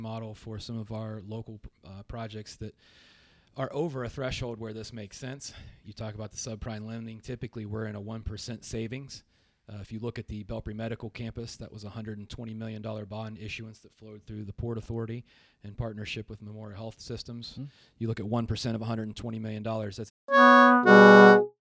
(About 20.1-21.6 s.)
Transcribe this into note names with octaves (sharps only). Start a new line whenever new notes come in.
B3 C#5
B2 G3 F#4 G#4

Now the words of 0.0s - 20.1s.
model for some of our local uh, projects that are over a threshold where this makes sense. You talk about the subprime lending. Typically, we're in a one percent savings. Uh, if you look at the Belpre Medical Campus, that was a $120 million bond issuance that flowed through the Port Authority in partnership with Memorial Health Systems. Hmm. You look at 1% of $120 million, that's